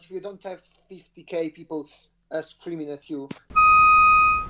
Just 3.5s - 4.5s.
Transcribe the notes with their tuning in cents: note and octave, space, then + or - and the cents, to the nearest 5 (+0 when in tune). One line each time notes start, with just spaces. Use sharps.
D#6 +10